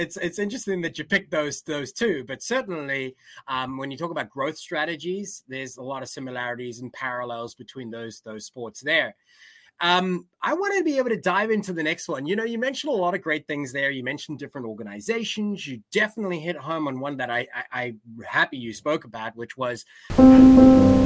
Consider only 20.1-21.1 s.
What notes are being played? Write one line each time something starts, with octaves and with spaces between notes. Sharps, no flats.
C4
C4
C4
G2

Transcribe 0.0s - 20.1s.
it's it's interesting that you picked those those two. But certainly, um, when you talk about growth strategies, there's a lot of similarities and parallels between those those sports there. Um, I wanted to be able to dive into the next one. You know, you mentioned a lot of great things there. You mentioned different organizations. You definitely hit home on one that I, I, I'm happy you spoke about, which was